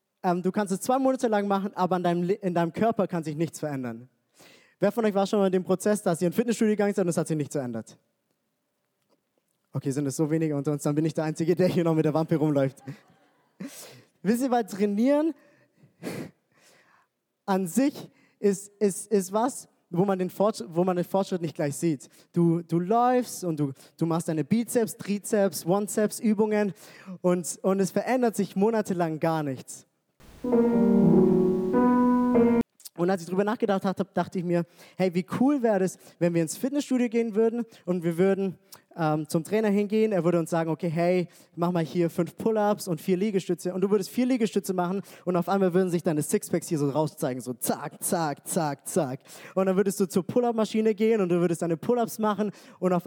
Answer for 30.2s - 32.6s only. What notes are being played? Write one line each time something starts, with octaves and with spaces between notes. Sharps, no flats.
B3
A#3
G3
E3
F#3
B3
A#3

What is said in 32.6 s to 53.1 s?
Und als ich drüber nachgedacht habe, dachte ich mir, hey, wie cool wäre es, wenn wir ins Fitnessstudio gehen würden und wir würden ähm, zum Trainer hingehen. Er würde uns sagen, okay, hey, mach mal hier fünf Pull-ups und vier Liegestütze. Und du würdest vier Liegestütze machen und auf einmal würden sich deine Sixpacks hier so rauszeigen, so zack, zack, zack, zack. Und dann würdest du zur Pull-up-Maschine gehen und du würdest deine Pull-ups machen und auf